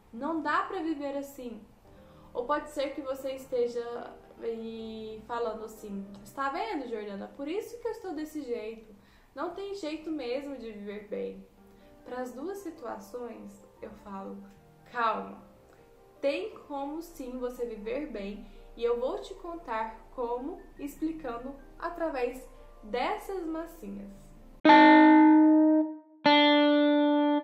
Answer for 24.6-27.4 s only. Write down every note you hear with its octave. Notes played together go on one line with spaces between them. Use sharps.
D#4 A5
D4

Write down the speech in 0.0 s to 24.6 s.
Não dá para viver assim. Ou pode ser que você esteja falando assim: Está vendo, Jordana? Por isso que eu estou desse jeito. Não tem jeito mesmo de viver bem. Para as duas situações, eu falo: calma. Tem como sim você viver bem e eu vou te contar como, explicando através dessas massinhas.